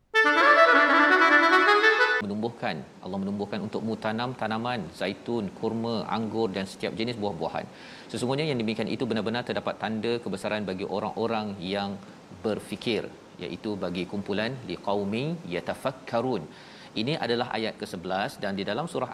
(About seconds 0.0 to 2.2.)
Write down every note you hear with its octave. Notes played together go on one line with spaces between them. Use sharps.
A4
D4
E4
C#5
D5
E5
B4
C#4
D4
C#4
E4
D4
F#4
E4
D4
E4
F#4
G#4
A4
B4